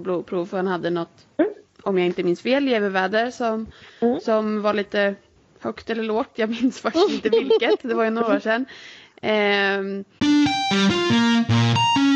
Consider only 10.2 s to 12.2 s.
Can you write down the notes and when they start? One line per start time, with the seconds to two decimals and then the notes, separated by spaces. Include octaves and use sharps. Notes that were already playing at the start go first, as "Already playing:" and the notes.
10.22 D4
10.47 G5
10.71 G3
10.90 F4
11.10 A#3
11.49 A#2
11.76 A#5
11.96 C#4